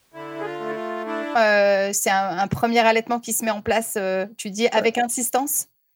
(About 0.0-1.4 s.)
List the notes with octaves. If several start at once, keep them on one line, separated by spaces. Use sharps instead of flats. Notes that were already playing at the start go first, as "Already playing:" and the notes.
D3 E4
G#4
F4
A3
E4
F4
D4 E4